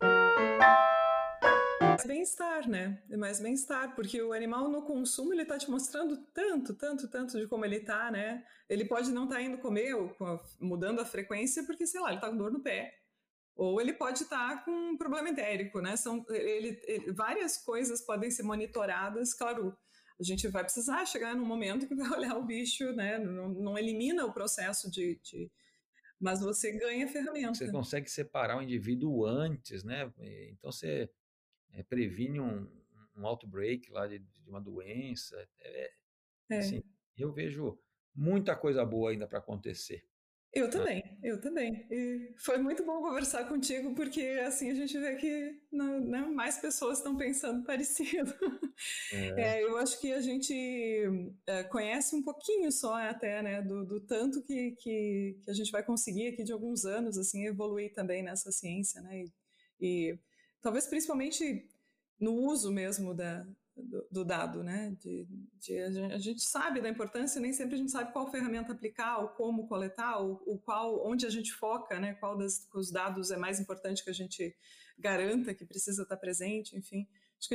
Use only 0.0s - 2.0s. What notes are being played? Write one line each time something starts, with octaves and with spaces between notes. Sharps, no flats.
F#3 A#4
A3 C#5
E5 G5 C6 A6
B4 C#5 G#6
D3 E3 F4 G4